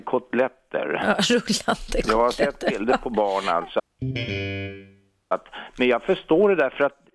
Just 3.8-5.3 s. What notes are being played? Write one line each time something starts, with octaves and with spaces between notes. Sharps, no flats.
C3
A#2
G2